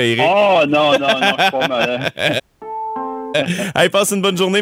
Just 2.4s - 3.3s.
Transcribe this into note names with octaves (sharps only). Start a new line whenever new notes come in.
A4
C4